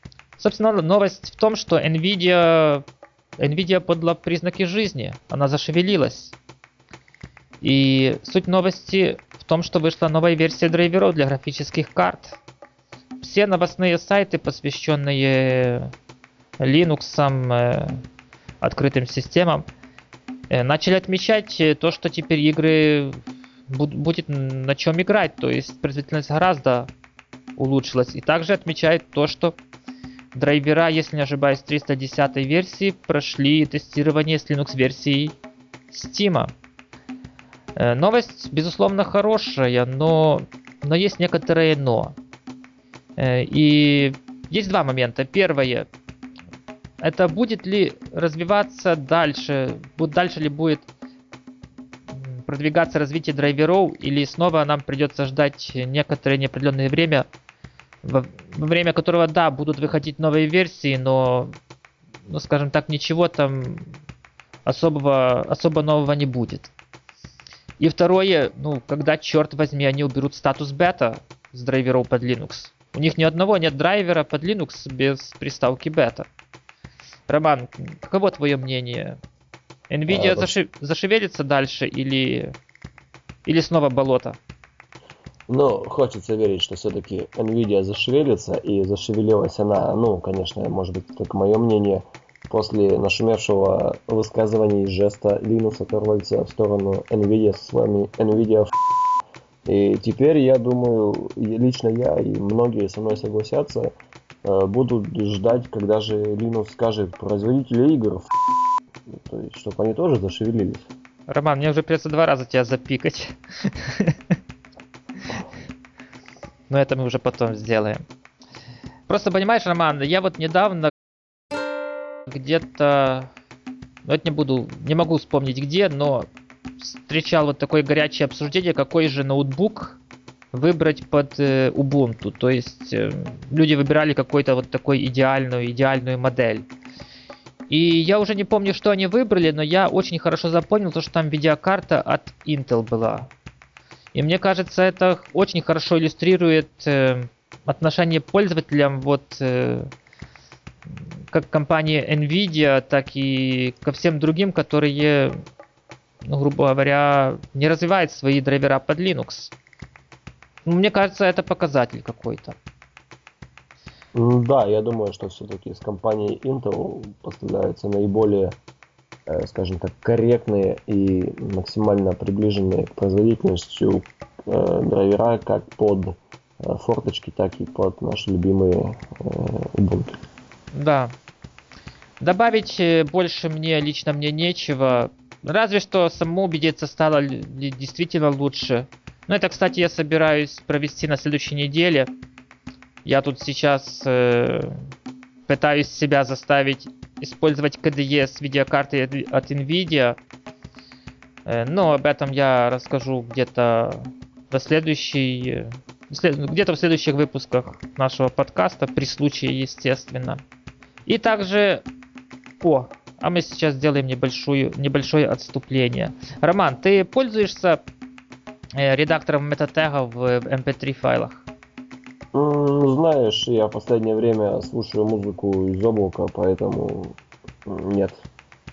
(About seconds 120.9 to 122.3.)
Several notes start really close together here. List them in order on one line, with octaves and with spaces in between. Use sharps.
D4 A#4 C5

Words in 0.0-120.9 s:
Собственно, новость в том, что Nvidia, Nvidia подала признаки жизни. Она зашевелилась. И суть новости в том, что вышла новая версия драйверов для графических карт. Все новостные сайты, посвященные Linux, э, открытым системам, э, начали отмечать то, что теперь игры будет на чем играть, то есть производительность гораздо улучшилась. И также отмечает то, что Драйвера, если не ошибаюсь, 310 версии прошли тестирование с Linux версией Steam. Э, новость, безусловно, хорошая, но, но есть некоторые но. Э, и есть два момента. Первое, это будет ли развиваться дальше, дальше ли будет продвигаться развитие драйверов, или снова нам придется ждать некоторое неопределенное время во, время которого, да, будут выходить новые версии, но, ну, скажем так, ничего там особого, особо нового не будет. И второе, ну, когда, черт возьми, они уберут статус бета с драйверов под Linux. У них ни одного нет драйвера под Linux без приставки бета. Роман, каково твое мнение? Nvidia а, заши... зашевелится дальше или... или снова болото? Ну, хочется верить, что все-таки Nvidia зашевелится, и зашевелилась она, ну, конечно, может быть, только мое мнение, после нашумевшего высказывания и жеста Linux Торвальца в сторону Nvidia с вами Nvidia и теперь я думаю, лично я и многие со мной согласятся, э, будут ждать, когда же Linux скажет производители игр, то есть, чтобы они тоже зашевелились. Роман, мне уже придется два раза тебя запикать. Но это мы уже потом сделаем. Просто понимаешь, Роман, я вот недавно